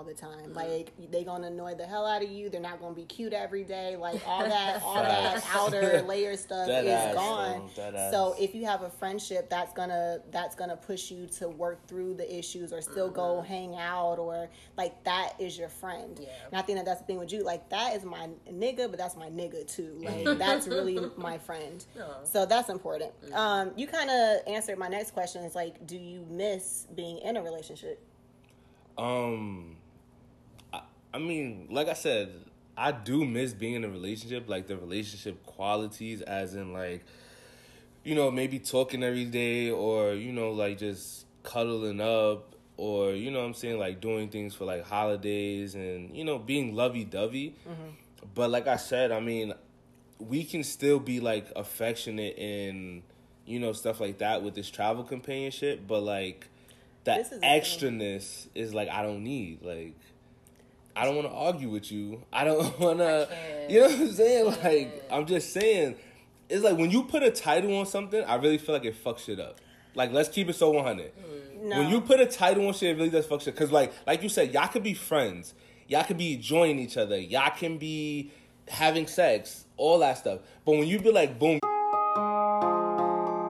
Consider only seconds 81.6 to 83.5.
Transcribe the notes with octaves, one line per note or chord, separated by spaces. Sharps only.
G#4
D#5
G#3
F3
F3
D6